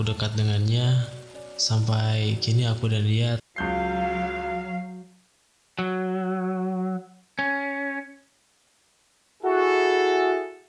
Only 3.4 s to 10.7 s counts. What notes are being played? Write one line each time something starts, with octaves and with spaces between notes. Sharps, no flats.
C#2 F#3 F5 G6 C7
F#3
C#4
E4 F#4 G#4 A4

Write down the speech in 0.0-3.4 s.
dekat dengannya, sampai kini aku dan dia